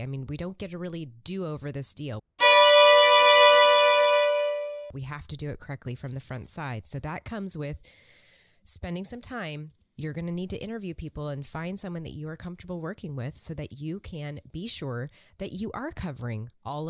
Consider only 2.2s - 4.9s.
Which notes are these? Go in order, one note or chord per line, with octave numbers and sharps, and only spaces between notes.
B4 D5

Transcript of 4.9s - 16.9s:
We have to do it correctly from the front side. So that comes with spending some time you're going to need to interview people and find someone that you are comfortable working with so that you can be sure that you are covering all